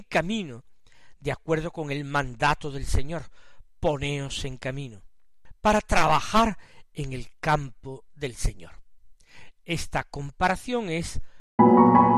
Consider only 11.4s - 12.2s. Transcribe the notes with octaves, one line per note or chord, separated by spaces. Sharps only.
A#2 F#3 B3 G#5 B5
A#5 C#6
G#5 B5